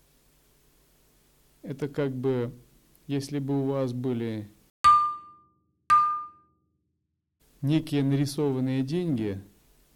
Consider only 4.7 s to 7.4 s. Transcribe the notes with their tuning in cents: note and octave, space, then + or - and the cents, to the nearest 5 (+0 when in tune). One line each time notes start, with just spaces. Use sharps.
D6 +35
D6 +45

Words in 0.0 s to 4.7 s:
Это как бы, если бы у вас были